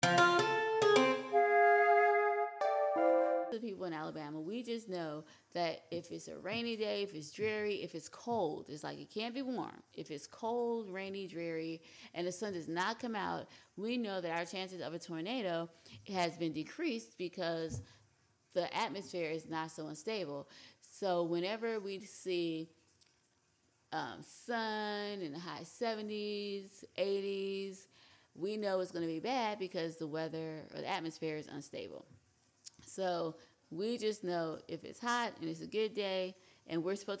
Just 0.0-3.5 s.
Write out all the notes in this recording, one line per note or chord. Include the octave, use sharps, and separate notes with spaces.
F3
F4
A4
G#4
C4
G#4 F5
A4 D5 E5 G5
E4 C5 F5